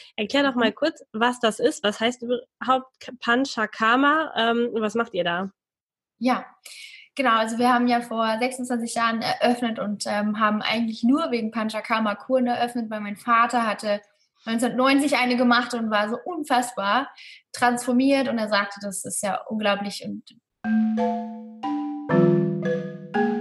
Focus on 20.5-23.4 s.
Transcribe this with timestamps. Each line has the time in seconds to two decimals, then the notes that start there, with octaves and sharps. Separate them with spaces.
20.64 A3
20.97 B4 F5 A5
21.63 D4 G5
22.09 D#3 F3 G3 C4 F4
22.63 F#3 B4
23.14 G#3 A#3 G#4 G#5